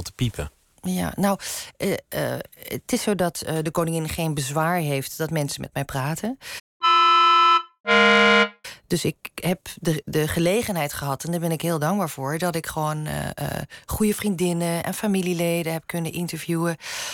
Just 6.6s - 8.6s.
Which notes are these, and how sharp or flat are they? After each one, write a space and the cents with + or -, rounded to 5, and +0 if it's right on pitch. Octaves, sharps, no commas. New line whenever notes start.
F4 +0 B5 +45 E6 +0
G#3 +0 A#4 +0 F5 +0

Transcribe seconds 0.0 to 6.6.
te piepen. Ja, nou, uh, uh, het is zo dat uh, de koningin geen bezwaar heeft dat mensen met mij praten.